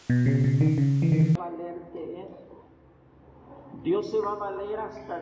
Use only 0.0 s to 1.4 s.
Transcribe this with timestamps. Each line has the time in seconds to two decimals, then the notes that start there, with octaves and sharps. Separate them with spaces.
0.10 B2
0.26 C#3
0.44 C#3
0.61 D#3
0.78 C#3
1.02 E3
1.12 D#3
1.20 C#3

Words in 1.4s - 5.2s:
valer de eso. Dios se va a valer hasta